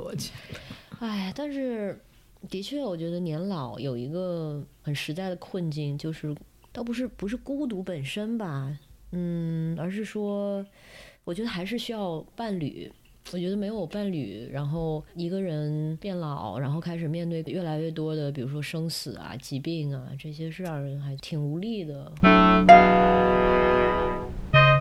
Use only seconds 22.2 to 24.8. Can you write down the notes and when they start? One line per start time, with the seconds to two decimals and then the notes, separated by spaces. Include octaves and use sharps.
22.23 A2 F#3 A3 D4
22.69 E2 B2 F5
24.53 C#3 C5 D#5